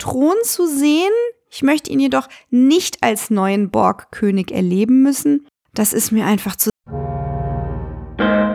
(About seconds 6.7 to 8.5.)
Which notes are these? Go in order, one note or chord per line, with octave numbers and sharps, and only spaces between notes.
A#1 D#2 C#3
G#3 A#3 D#4 C5